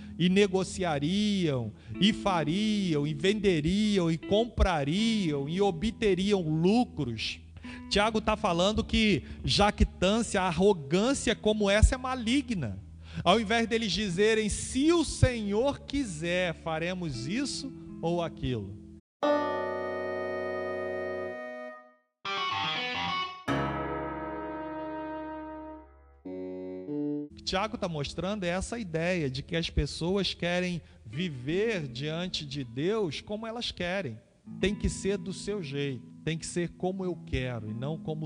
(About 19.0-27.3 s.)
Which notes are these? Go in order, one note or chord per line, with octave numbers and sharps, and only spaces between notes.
F#2 B3 D4 D#5
G3
F#4
G2
D#3
B3
F2
F#4
C#2 C#3 E3 D#4
F#2
D3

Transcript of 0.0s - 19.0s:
e negociariam, e fariam, e venderiam, e comprariam, e obteriam lucros. Tiago está falando que jactância, arrogância como essa é maligna. Ao invés deles dizerem, se o Senhor quiser, faremos isso ou aquilo.